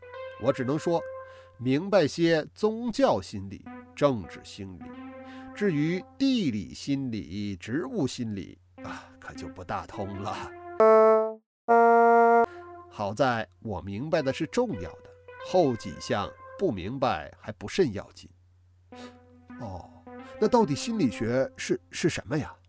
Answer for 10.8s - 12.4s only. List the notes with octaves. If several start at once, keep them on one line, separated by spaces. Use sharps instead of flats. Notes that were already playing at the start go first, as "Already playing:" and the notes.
Already playing: A3
A#3